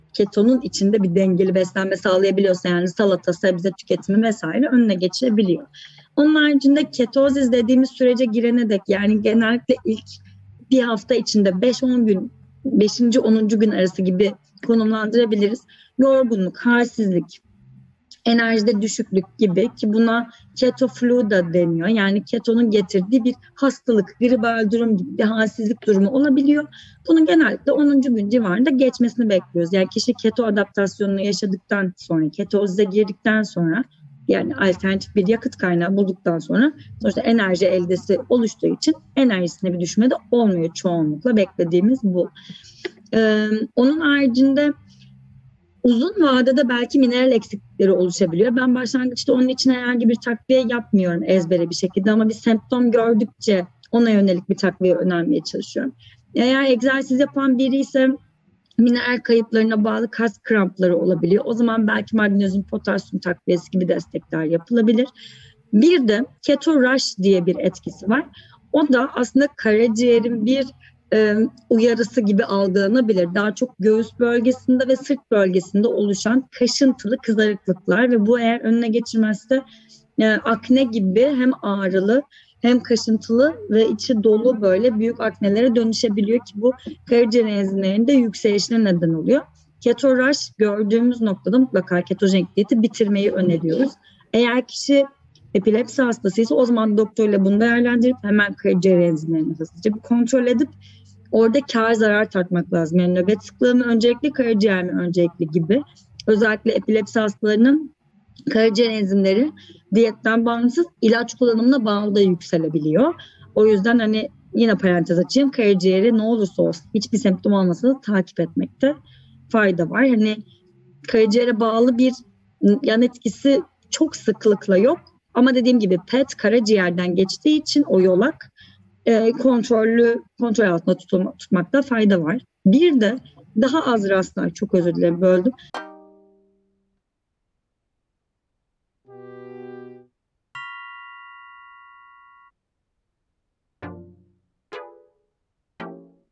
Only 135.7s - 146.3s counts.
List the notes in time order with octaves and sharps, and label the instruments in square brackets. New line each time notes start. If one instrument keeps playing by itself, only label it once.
[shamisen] G3 D#4 G4
[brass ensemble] B2 G4
[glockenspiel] B5 C#6 F6 A#6 B6 F7
[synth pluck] F#2 B2 F3 D4 F4
F4 G#4 A4 B4 D5
F3 A3 A#3 C#4 E4 G4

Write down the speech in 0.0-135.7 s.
ketonun içinde bir dengeli beslenme sağlayabiliyorsa yani salata, sebze tüketimi vesaire önüne geçebiliyor. Onun haricinde ketozis dediğimiz sürece girene dek yani genellikle ilk bir hafta içinde 5-10 gün 5. 10. gün arası gibi konumlandırabiliriz. Yorgunluk, halsizlik, enerjide düşüklük gibi ki buna keto flu da deniyor. Yani ketonun getirdiği bir hastalık, gribal durum gibi bir halsizlik durumu olabiliyor. Bunun genellikle 10. gün civarında geçmesini bekliyoruz. Yani kişi keto adaptasyonunu yaşadıktan sonra, ketoze girdikten sonra yani alternatif bir yakıt kaynağı bulduktan sonra sonuçta enerji eldesi oluştuğu için enerjisinde bir düşme de olmuyor çoğunlukla. Beklediğimiz bu. Ee, onun haricinde uzun vadede belki mineral eksiklikleri oluşabiliyor. Ben başlangıçta onun için herhangi bir takviye yapmıyorum ezbere bir şekilde ama bir semptom gördükçe ona yönelik bir takviye önermeye çalışıyorum. Eğer egzersiz yapan biri ise mineral kayıplarına bağlı kas krampları olabiliyor. O zaman belki magnezyum, potasyum takviyesi gibi destekler yapılabilir. Bir de keto rush diye bir etkisi var. O da aslında karaciğerin bir e, uyarısı gibi algılanabilir. Daha çok göğüs bölgesinde ve sırt bölgesinde oluşan kaşıntılı kızarıklıklar ve bu eğer önüne geçirmezse e, akne gibi hem ağrılı hem kaşıntılı ve içi dolu böyle büyük aknelere dönüşebiliyor ki bu karaciğer enzimlerinde yükselişine neden oluyor. Keto rush gördüğümüz noktada mutlaka ketojenik diyeti bitirmeyi öneriyoruz. Eğer kişi epilepsi hastasıysa o zaman doktorla bunu değerlendirip hemen karaciğer enzimlerini hızlıca bir kontrol edip orada kar zarar tartmak lazım. Yani nöbet sıklığı mı öncelikli, karaciğer mi öncelikli gibi. Özellikle epilepsi hastalarının karaciğer enzimleri diyetten bağımsız ilaç kullanımına bağlı da yükselebiliyor. O yüzden hani yine parantez açayım karaciğeri ne olursa olsun hiçbir semptom olmasa da takip etmekte fayda var. Hani karaciğere bağlı bir yan etkisi çok sıklıkla yok. Ama dediğim gibi PET karaciğerden geçtiği için o yolak e, kontrollü kontrol altında tutulma, tutmakta fayda var. Bir de daha az rastlanan, çok özür dilerim böldüm.